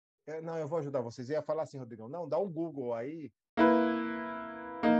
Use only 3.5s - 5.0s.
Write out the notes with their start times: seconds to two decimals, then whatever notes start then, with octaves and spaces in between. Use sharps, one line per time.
3.57 A#3 E4 B4
4.83 A#3 D#4